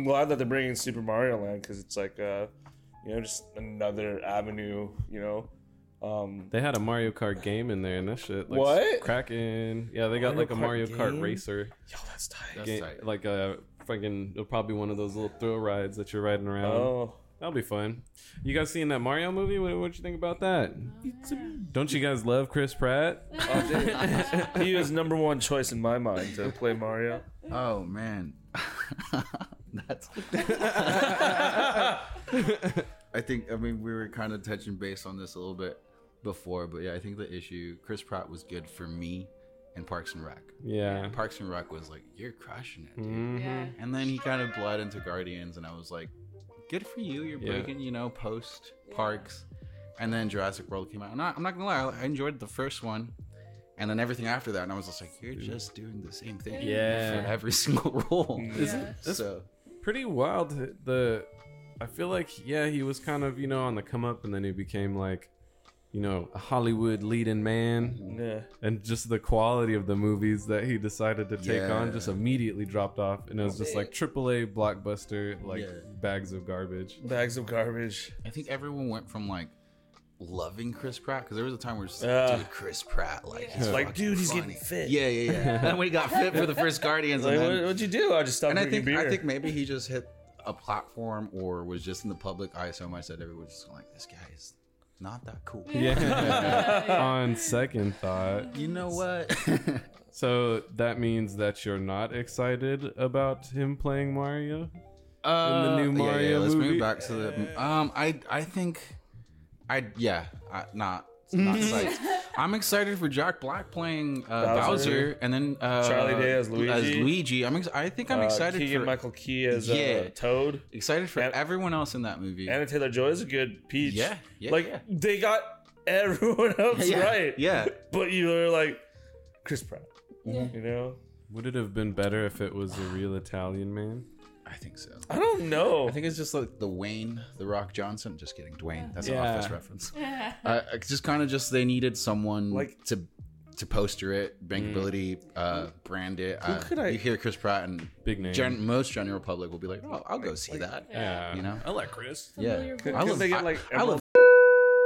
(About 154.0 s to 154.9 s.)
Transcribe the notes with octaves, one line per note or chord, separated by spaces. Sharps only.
B4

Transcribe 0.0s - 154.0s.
glad that they're bringing Super Mario Land because it's like uh, you know, just another avenue, you know. Um, they had a Mario Kart game in there and that shit. Like, What? Cracking. Yeah, they got Mario like a Kart Mario Kart game? racer. yo, that's tight. That's Game, tight. like a fucking, probably one of those little thrill rides that you're riding around. Oh, That'll be fun. You guys seen that Mario movie? What what'd you think about that? Don't you guys love Chris Pratt? he is number one choice in my mind to play Mario. Oh man, that's. I think I mean we were kind of touching base on this a little bit before, but yeah, I think the issue Chris Pratt was good for me in Parks and Rec. Yeah. Parks and Rec was like you're crushing it, dude. Mhm. Yeah. And then he kind of bled into Guardians, and I was like, good for you, you're Yeah. breaking you know post Parks. And then Jurassic World came out, and I, I'm not gonna lie, I enjoyed the first one. And then everything after that, and I was just like, "You're just doing the same thing, Yeah. for every single role." Yeah. So pretty wild. The I feel like yeah, he was kind of you know on the come up, and then he became like you know a Hollywood leading man, Yeah. and just the quality of the movies that he decided to take on just immediately dropped off, and it was just like AAA blockbuster like Yeah. bags of garbage. Bags of garbage. I think everyone went from like loving Chris Pratt because there was a time where it's like, Yeah. dude, Chris Pratt, like, he's Like, fucking dude, he's funny. getting fit. Yeah, yeah, yeah. and then when he got fit for the first Guardians, Like, and, what, then, what'd you do? I just stopped and I think beer. I think maybe he just hit a platform or was just in the public eye so much that everyone's just like, this guy is not that cool. Yeah. on second thought, You know what? so that means that you're not excited about him playing Mario. Uh, new yeah, Mario yeah, let's movie? move back to the. Um, I I think, I yeah, I, not not psyched. I'm excited for Jack Black playing uh, Bowser. Bowser. and then uh, Charlie Day as Luigi. As Luigi, I'm ex- I think I'm Uh, excited Keegan for Michael Key as uh, Yeah. Toad. excited for And- everyone else in that movie. Anya Taylor-Joy is a good Peach. Yeah, yeah, like yeah. they got everyone else yeah, right. yeah. but you were like Chris Pratt. You know, Would it have been better if it was a real Italian man? I think so. I don't know. I think it's just like the Wayne, the Rock Johnson. Just kidding, Dwayne. That's Yeah. an office reference. uh, it's just kind of just they needed someone Like- like to to poster it, bankability, uh, brand it. Uh, could I- You hear Chris Pratt and Big name. Gen- most general public will be like, "Oh, I'll go see that." Yeah. You know? I like Chris. Yeah, Familiar Could- I love. they get, I, like, I love